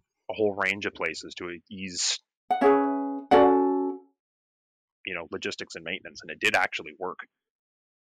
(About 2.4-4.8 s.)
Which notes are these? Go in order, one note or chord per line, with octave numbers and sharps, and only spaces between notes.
F#5
C#4 G#4 B4 C#5 E5
C#4 F#4 A4 D5 F#5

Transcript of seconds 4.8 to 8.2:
you know, logistics and maintenance, and it did actually work.